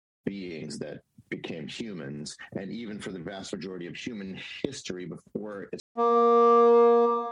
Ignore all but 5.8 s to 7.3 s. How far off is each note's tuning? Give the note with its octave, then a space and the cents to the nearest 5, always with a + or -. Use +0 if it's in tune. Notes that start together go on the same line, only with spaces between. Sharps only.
A#3 +15